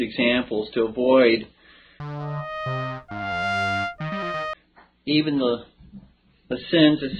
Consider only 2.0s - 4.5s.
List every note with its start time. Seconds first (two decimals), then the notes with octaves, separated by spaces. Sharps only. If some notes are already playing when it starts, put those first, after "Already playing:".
Already playing: D3
2.21 D#5
2.66 C3
3.11 G#2 F5
3.22 G2
3.32 F2
3.43 G2
4.00 D#3 D#5
4.12 G3
4.22 F3
4.34 D#3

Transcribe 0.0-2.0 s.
examples to avoid